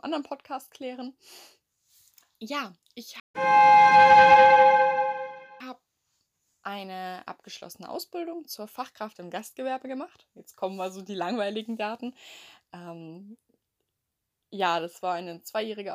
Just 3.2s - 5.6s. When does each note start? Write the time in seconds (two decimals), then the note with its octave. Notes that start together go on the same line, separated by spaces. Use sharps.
3.38 C5 G#5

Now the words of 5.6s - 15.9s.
habe eine abgeschlossene Ausbildung zur Fachkraft im Gastgewerbe gemacht. Jetzt kommen mal so die langweiligen Daten. Ähm, ja, das war eine zweijährige